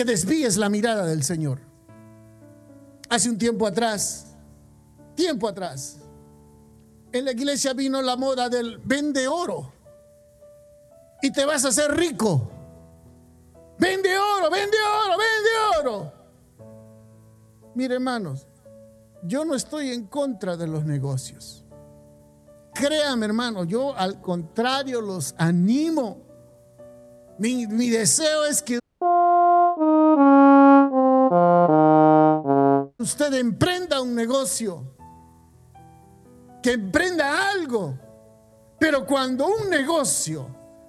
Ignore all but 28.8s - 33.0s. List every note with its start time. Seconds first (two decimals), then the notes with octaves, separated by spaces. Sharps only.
29.02 F4
29.78 D#4
30.16 C#4
30.92 C4
31.31 F3
31.68 D#3
32.45 C#3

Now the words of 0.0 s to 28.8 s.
desvíes la mirada del Señor. Hace un tiempo atrás, tiempo atrás, en la iglesia vino la moda del vende oro y te vas a hacer rico. Vende oro, vende oro, vende oro. Mire hermanos, yo no estoy en contra de los negocios. Créame hermano, yo al contrario los animo. Mi, mi deseo es que